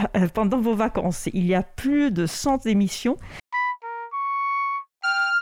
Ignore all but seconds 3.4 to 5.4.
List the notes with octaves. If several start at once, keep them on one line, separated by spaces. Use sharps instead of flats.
B5
A#4
C#6
G5 F6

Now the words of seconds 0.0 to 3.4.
euh, pendant vos vacances. Il y a plus de 100 émissions